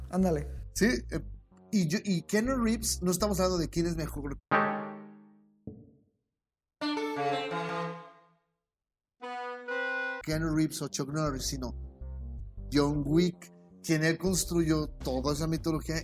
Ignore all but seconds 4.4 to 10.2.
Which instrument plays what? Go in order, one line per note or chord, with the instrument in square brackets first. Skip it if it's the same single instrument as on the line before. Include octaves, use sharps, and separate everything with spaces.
[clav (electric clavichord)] D#3 G#3 D#4 G4 A4 C#5
[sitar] D4
A4
C#3
C4
E3
E3
[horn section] B3
C4 B4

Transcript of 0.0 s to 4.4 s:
Ándale. ¿Sí? Eh, Y, yo, y Reeves, no estamos hablando de quién es mejor,